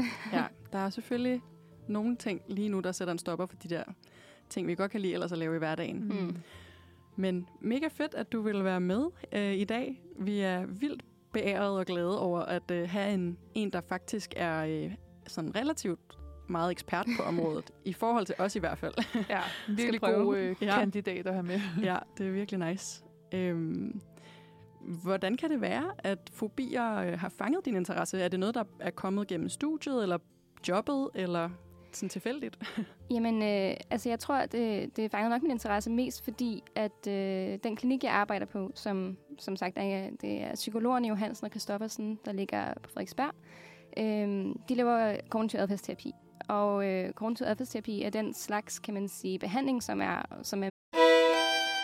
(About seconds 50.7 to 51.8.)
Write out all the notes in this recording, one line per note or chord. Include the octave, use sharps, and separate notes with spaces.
E4 B4
G5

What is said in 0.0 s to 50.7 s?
ja, der er selvfølgelig nogle ting lige nu, der sætter en stopper for de der ting, vi godt kan lide ellers at lave i hverdagen. Mm. Mm. Men mega fedt, at du vil være med øh, i dag. Vi er vildt beæret og glade over at øh, have en, en, der faktisk er øh, sådan relativt meget ekspert på området, i forhold til os i hvert fald. Ja, virkelig prøve. gode øh, Ja. kandidater her med. ja, det er virkelig nice. Øhm, hvordan kan det være, at fobier øh, har fanget din interesse? Er det noget, der er kommet gennem studiet, eller jobbet, eller sådan tilfældigt? Jamen, øh, altså jeg tror, at det, det fanger nok min interesse mest, fordi at øh, den klinik, jeg arbejder på, som, som sagt er, det er psykologerne Johansen og Christoffersen, der ligger på Frederiksberg, øh, de laver kognitiv adfærdsterapi. Og øh, kognitiv adfærdsterapi er den slags, kan man sige, behandling, som er, som er